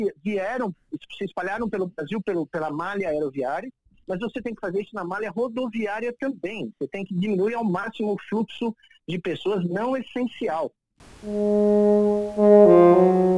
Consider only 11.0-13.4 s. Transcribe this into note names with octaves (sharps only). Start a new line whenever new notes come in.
G#3
G#3
F3
F#3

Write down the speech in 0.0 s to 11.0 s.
vieram, se espalharam pelo Brasil pelo, pela malha aeroviária, mas você tem que fazer isso na malha rodoviária também. Você tem que diminuir ao máximo o fluxo de pessoas não essencial.